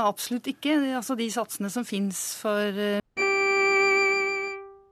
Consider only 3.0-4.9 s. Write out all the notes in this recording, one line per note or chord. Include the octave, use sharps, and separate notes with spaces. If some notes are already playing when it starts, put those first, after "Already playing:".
G4 D7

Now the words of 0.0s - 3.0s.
absolutt ikke. Altså, de satsene som fins for uh,